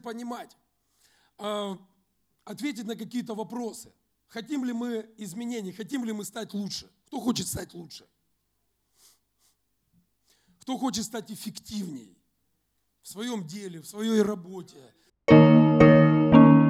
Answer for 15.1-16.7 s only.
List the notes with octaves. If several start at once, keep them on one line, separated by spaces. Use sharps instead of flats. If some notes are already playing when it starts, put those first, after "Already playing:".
D#3 A#3 D#4 A#4 C#5
D#3 A#3 D#4 A#4 C#5
D#3 A#3 C#4